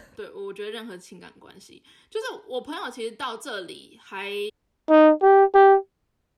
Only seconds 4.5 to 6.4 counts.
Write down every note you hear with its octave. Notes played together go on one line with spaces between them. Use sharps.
D#4
G4
G4